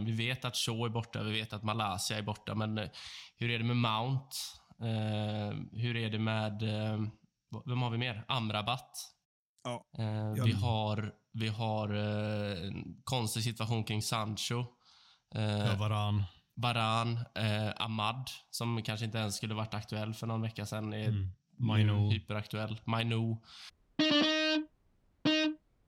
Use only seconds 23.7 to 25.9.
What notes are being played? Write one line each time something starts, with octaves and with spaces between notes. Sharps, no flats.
D#4
D4
D#4
D#4